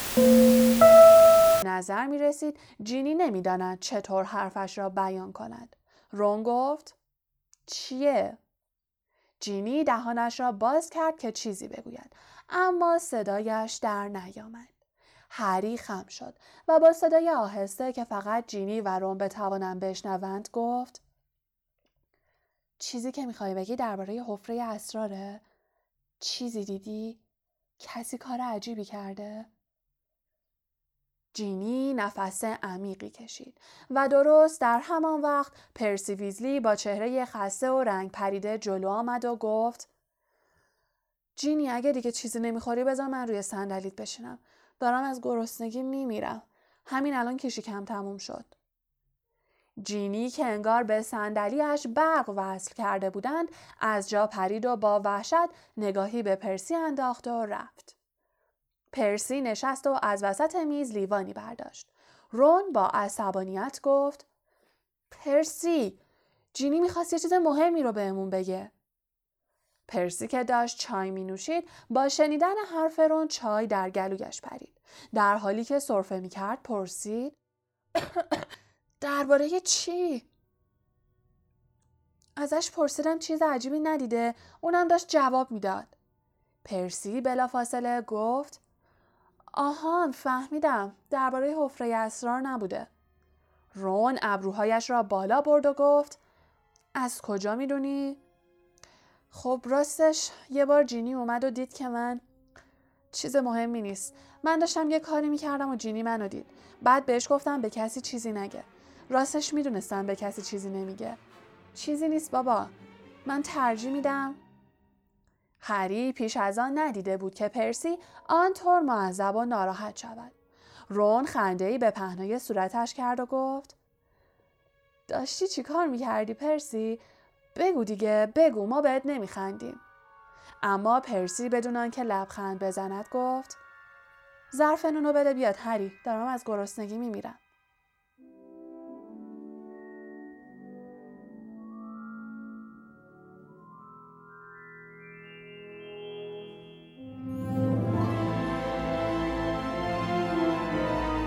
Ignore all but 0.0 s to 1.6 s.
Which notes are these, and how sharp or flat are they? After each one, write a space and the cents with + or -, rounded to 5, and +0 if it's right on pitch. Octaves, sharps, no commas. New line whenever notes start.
A#3 -10 C5 -40
E5 +0 E6 +0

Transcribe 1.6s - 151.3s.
نظر می رسید جینی نمی‌داند چطور حرفش را بیان کند. رون گفت چیه؟ جینی دهانش را باز کرد که چیزی بگوید اما صدایش در نیامد. هری خم شد و با صدای آهسته که فقط جینی و روم بتوانند بشنوند گفت چیزی که می‌خوای بگی درباره حفره اسراره؟ چیزی دیدی؟ کسی کار عجیبی کرده؟ جینی نفس عمیقی کشید و درست در همان وقت پرسی ویزلی با چهره خسته و رنگ پریده جلو آمد و گفت جینی اگه دیگه چیزی نمی‌خوری بذار من روی صندلیت بشینم. دارم از گرسنگی میمیرم. همین الان کم تموم شد. جینی که انگار به صندلیاش برق وصل کرده بودند از جا پرید و با وحشت نگاهی به پرسی انداخت و رفت. پرسی نشست و از وسط میز لیوانی برداشت. رون با عصبانیت گفت پرسی جینی می‌خواست یه چیز مهمی رو بهمون بگه. پرسی که داشت چای می نوشید با شنیدن حرف رون چای در گلویش پرید. در حالی که صرفه می کرد پرسید درباره چی؟ ازش پرسیدم چیز عجیبی ندیده اونم داشت جواب می‌داد. پرسی بلافاصله گفت آهان فهمیدم. درباره حفره اسرار نبوده. رون ابروهایش را بالا برد و گفت از کجا می‌دونی؟ خب راستش یه بار جینی اومد و دید که من چیز مهمی نیست. من داشتم یه کاری می‌کردم و جینی منو دید. بعد بهش گفتم به کسی چیزی نگه. راستش می‌دونستم به کسی چیزی نمیگه. چیزی نیست بابا. من ترجیح میدم هری پیش از آن ندیده بود که پرسی آنطور معذب و ناراحت شود. رون خنده به پهنای صورتش کرد و گفت داشتی چی کار می‌کردی پرسی؟ بگو دیگه بگو ما بهت نمیخندیم. اما پرسی بدون آنکه لبخند بزند گفت ظرف نونو بده بیاد هری دارم از گرسنگی میمیرم.